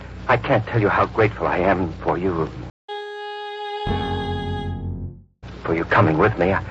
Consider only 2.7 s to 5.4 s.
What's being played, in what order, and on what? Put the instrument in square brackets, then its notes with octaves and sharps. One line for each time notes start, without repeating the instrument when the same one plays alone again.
[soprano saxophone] G#4
[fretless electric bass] F#1 F2 A3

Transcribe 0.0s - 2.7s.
I can't tell you how grateful I am for you,